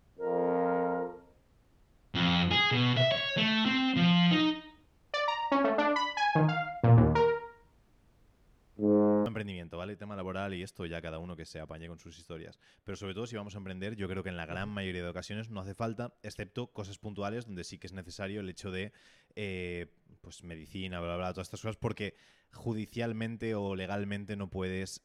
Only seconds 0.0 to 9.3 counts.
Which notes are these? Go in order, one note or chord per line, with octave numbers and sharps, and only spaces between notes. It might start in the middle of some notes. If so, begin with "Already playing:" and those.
F2 A#4
F2
G#4
B2
E5
C#5
A3
C4
F3
D#4
D5
A#5
C#4
A3
D4
B5
G#5
D#3
F5
A#2
D#2
A#4
G#2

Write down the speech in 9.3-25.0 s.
emprendimiento, ¿vale? Tema laboral y esto ya cada uno que se apañe con sus historias. Pero sobre todo si vamos a emprender, yo creo que en la gran mayoría de ocasiones no hace falta, excepto cosas puntuales donde sí que es necesario el hecho de, eh, pues, medicina, bla, bla, bla, todas estas cosas, porque judicialmente o legalmente no puedes